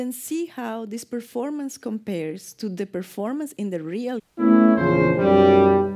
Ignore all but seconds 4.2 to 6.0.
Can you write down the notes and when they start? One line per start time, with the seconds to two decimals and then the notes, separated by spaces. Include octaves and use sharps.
4.38 A3 B3 C#4 E4
4.76 A#1 E2 C#3 F3 C5
5.18 B1 F#2 G3